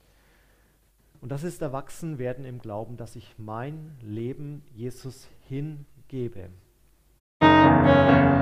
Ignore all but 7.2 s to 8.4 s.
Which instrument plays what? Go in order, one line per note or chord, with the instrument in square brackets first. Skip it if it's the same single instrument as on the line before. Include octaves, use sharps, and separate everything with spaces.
[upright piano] F#1 [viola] D#4
[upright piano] E2 C#3
[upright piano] F#1 [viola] C#4
[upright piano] E2 C#3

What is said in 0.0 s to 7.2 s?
Und das ist Erwachsenwerden im Glauben, dass ich mein Leben Jesus hingebe.